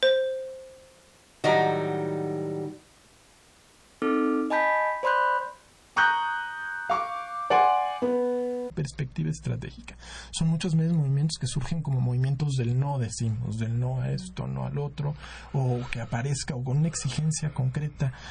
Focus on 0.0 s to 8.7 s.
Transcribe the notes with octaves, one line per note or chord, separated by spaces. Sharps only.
C5
A2 D#3 F#3 G3 D#4 F#4
C4 D#4 A4 D6 F6
D#5 G#5 A5 B5 G6 B6
C5 D5 B5 C6 F#6 G6
A#5 C#6 D#6 F#6 G6
F5 C#6 D6
D5 F#5 G#5 C6
B3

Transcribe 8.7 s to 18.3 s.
perspectiva estratégica. Son muchos veces movimientos que surgen como movimientos del no, decimos, del no a esto, no al otro, o que aparezca o con una exigencia concreta